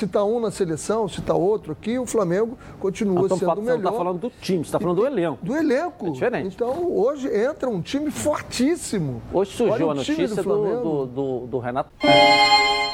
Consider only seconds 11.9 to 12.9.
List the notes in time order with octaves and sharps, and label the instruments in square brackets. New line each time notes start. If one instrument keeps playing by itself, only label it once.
[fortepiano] C#3 D4 [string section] G#4 G#5 [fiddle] C6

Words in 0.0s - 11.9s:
está um na seleção, se está outro aqui, o Flamengo continua estamos sendo o falando- você melhor. não está falando do time, você está falando do elenco. Do elenco. É diferente. Então, hoje entra um time fortíssimo. Hoje surgiu Olha a notícia do, do, do- do Renato